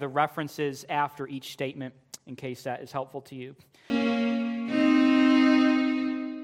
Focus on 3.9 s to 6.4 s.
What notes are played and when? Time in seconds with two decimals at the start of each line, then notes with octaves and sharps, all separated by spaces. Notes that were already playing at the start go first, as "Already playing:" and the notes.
Already playing: A#3 C#4
4.69 C4 D#4